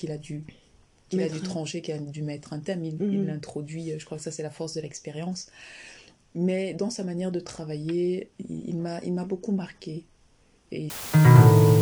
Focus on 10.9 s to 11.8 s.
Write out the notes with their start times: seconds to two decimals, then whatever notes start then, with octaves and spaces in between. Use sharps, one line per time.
11.13 D#3
11.24 B2
11.35 A2